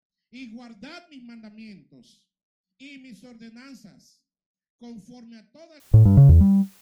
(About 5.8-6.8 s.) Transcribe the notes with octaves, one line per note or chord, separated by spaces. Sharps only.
A2
G2
C#3
E2
G3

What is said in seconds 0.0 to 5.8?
y guardad mis mandamientos y mis ordenanzas, conforme a todas